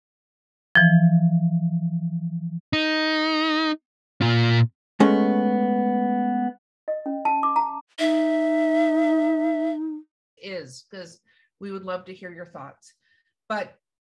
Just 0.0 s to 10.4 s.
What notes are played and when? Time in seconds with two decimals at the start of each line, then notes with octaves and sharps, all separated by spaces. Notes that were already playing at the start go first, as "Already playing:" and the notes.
0.75 E3 F3
2.73 D#4
4.22 A#2 F4
5.00 G#3 A3 B3 C#4
6.88 D#5
7.06 C#4
7.25 A5
7.43 D6
7.56 A#5
7.99 D#4 E5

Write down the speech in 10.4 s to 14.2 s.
is, because we would love to hear your thoughts. But